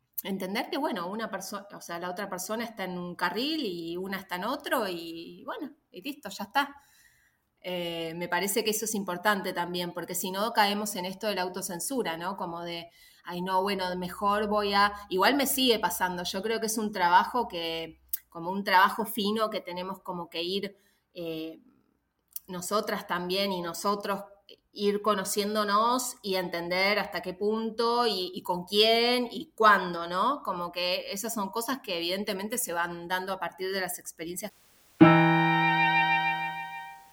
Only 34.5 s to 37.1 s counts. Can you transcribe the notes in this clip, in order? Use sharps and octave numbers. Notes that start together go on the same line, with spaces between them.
E3 D#5 G5 A#5 E6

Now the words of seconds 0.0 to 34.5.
entender que, bueno, una persona, o sea, la otra persona está en un carril y una está en otro y bueno, y listo, ya está. Eh, me parece que eso es importante también, porque si no caemos en esto de la autocensura, ¿no? Como de, ay, no, bueno, mejor voy a... Igual me sigue pasando, yo creo que es un trabajo que, como un trabajo fino que tenemos como que ir eh, nosotras también y nosotros ir conociéndonos y entender hasta qué punto y, con quién y cuándo, ¿no? Como que esas son cosas que evidentemente se van dando a partir de las experiencias